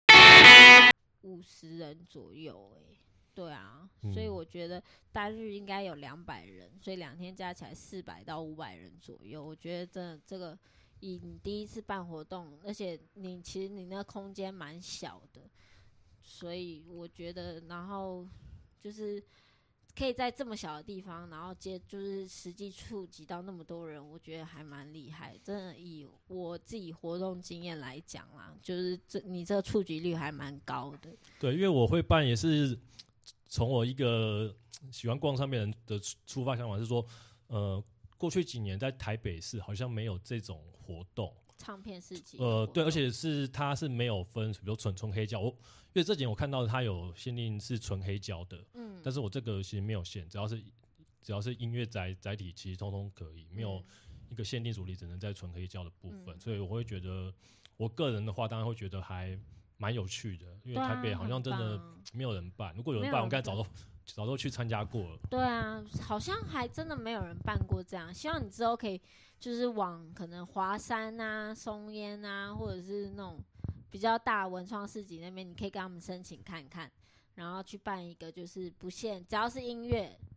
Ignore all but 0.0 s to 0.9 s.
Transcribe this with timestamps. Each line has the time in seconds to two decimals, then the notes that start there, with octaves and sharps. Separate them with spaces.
0.10 F#4 A4
0.45 B3